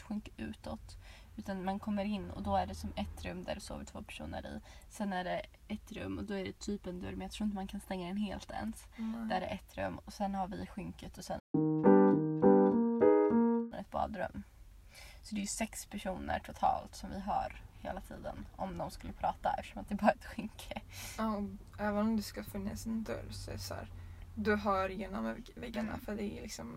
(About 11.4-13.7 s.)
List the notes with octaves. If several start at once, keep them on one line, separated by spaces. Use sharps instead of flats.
D#3
G3 B3 D4 G4
D#3
G3 B3 D4 G4
A#3
D#4 G#4 B4
A#3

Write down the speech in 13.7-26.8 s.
är det ett badrum. Så det är ju sex personer totalt som vi har hela tiden. Om de skulle prata eftersom att det bara är ett skynke. Ja, och även om det ska finnas en dörr så är det så här, du hör genom vägg- väggarna för det är liksom